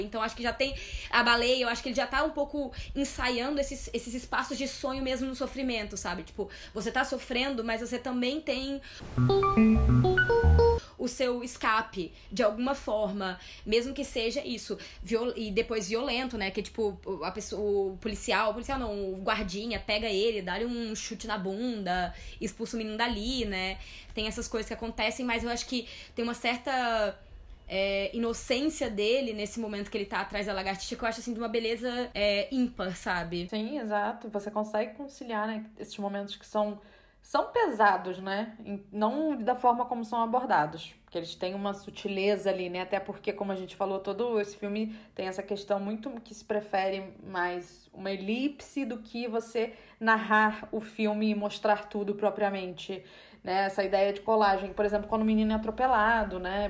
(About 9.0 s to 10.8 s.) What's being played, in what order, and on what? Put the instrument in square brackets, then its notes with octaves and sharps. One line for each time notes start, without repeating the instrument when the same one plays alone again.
[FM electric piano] B2
G4
D6
A3
C2
B2
F#4
F#6
A#4
D#2
A#4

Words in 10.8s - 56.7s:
o seu escape, de alguma forma. Mesmo que seja isso. Viol e depois violento, né? Que tipo, a pessoa, o policial, o policial não, o guardinha pega ele, dá-lhe um chute na bunda, expulsa o menino dali, né? Tem essas coisas que acontecem, mas eu acho que tem uma certa é, inocência dele nesse momento que ele tá atrás da lagartixa, que eu acho assim de uma beleza é, ímpar, sabe? Sim, exato. Você consegue conciliar, né, esses momentos que são são pesados, né? Não da forma como são abordados, porque eles têm uma sutileza ali, né? Até porque, como a gente falou, todo esse filme tem essa questão muito que se prefere mais uma elipse do que você narrar o filme e mostrar tudo propriamente, né? Essa ideia de colagem, por exemplo, quando o menino é atropelado, né?